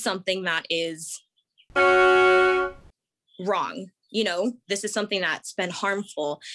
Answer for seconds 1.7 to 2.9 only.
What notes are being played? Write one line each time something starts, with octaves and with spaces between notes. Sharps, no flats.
C#4 F#4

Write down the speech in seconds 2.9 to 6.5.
wrong you know, this is something that's been harmful,